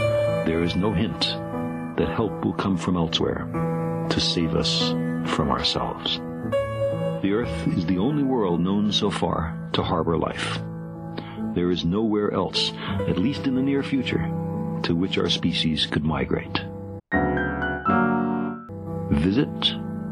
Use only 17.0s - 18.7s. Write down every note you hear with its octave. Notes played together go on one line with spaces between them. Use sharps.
D2 C#3 F#3 B3 A#6
G6
F#6
G2 D3 F#3 A#3 E6